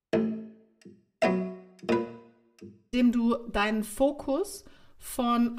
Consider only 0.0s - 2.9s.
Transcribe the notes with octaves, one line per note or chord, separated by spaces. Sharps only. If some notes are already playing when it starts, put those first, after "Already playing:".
A1
F#3 B3 E5
A#2 B4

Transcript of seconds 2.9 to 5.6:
dem du deinen Fokus von